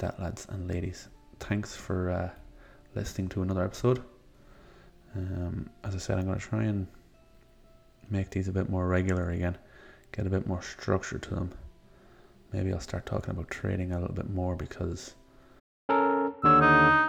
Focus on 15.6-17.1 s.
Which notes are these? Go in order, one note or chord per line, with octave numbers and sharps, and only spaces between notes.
C#4 A4 A#4
D#2 D3 C#5 E6
D#4